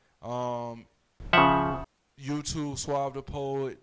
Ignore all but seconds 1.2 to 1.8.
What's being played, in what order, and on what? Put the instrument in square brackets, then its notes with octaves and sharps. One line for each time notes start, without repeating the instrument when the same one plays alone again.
[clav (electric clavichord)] C#3 F3 E5 F#5